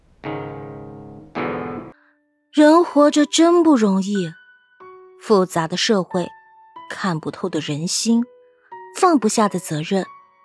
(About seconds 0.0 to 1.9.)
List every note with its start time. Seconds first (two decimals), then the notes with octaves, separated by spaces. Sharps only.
0.24 C#2 G#2 D#3
1.35 E2 G#2 B2 D3 E3 F3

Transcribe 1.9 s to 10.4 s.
人活着真不容易。复杂的社会，看不透的人心，放不下的责任，